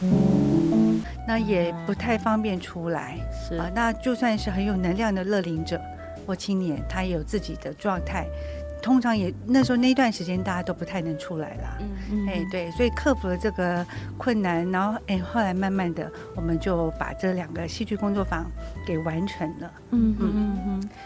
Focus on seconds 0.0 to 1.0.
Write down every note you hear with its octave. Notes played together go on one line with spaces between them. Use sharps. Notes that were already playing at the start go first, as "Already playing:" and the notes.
Already playing: F#3
C#2
D4
E3
A3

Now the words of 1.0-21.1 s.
那也不太方便出来，是啊，那就算是很有能量的乐龄者。或青年，他也有自己的状态，通常也那时候那一段时间大家都不太能出来啦。嗯嗯，哎对，所以克服了这个困难，然后哎后来慢慢的，我们就把这两个戏剧工作坊给完成了。嗯嗯嗯嗯。